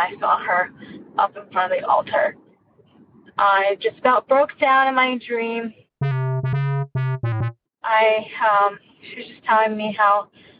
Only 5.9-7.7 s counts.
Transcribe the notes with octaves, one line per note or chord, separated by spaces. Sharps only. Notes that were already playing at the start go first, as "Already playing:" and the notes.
C#3
C3
C3
C#3
C3
A#2
A2
A#2